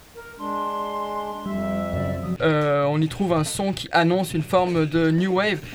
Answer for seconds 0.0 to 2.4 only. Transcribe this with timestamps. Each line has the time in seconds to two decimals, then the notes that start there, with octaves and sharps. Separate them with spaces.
0.15 A#4
0.39 G#3 D4 C6
1.46 F2 G3 E5
1.93 F#2 C#3 D5
2.23 F3 F#3 D#6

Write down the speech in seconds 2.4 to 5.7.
Euh, on y trouve un son qui annonce une forme de new wave,